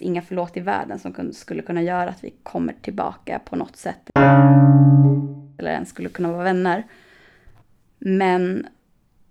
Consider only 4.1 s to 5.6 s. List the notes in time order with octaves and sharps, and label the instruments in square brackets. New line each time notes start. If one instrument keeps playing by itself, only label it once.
[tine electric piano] C#3 D4